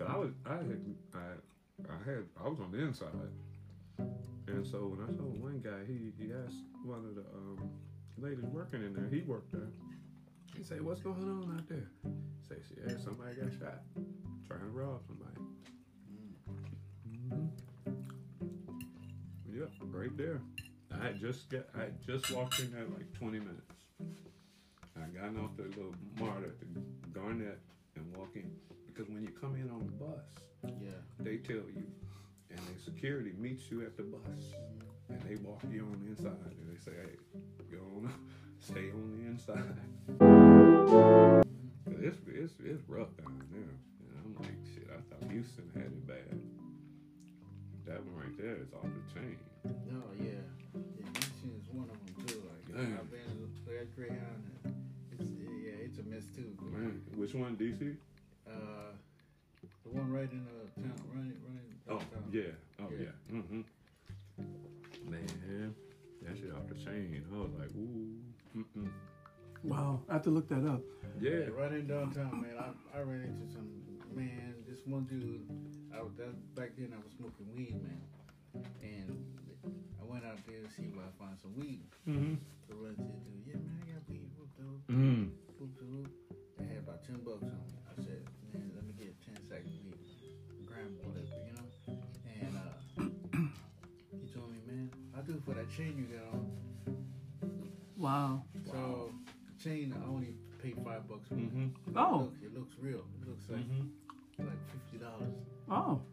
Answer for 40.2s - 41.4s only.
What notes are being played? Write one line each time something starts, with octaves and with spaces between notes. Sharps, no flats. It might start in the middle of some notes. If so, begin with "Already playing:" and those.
Already playing: G2 E3 G#3 B3 G4
A2 F3 A3 C#4 A4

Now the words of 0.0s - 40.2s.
I was, I had, I, I had, I was on the inside, and so when I saw one guy, he he asked one of the um, ladies working in there. He worked there, He say, "What's going on out there?" Say, "Yeah, somebody got shot trying to rob somebody." Mm. hmm Yep, right there. I just got, I just walked in there like 20 minutes. I got off the little mart at the Garnett and walk in because when you come in on the bus, Yeah. they tell you, and the security meets you at the bus, and they walk you on the inside, and they say, "Hey, go on, stay on the inside."